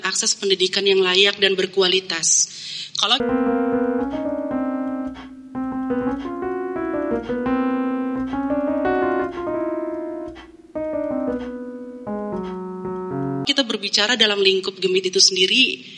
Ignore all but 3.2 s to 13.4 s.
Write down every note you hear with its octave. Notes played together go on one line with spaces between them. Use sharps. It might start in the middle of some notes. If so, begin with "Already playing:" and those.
Already playing: A#3 B3
C4
A#3
B3
C#4
D#4
D4
C4
C4
C4
B3
C4
C#4
F4
F#4
E4
D4
A#3
B3
C4
C4
C#4
D4
D#4
F#4
F4
F4
F4
D#4
E4
D#4
D4
C4
B3
G#3
F#3
F#3
C#3